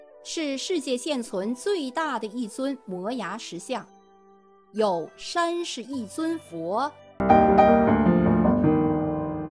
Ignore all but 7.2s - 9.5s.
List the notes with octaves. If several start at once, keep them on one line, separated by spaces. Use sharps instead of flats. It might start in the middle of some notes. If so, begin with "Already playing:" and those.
Already playing: C2
D#2 D#5 G5
G3
D#5 G5
A#3
D2
F3
D2
G1
D#3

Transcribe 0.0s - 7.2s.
是世界现存最大的一尊摩崖石像，有“山是一尊佛，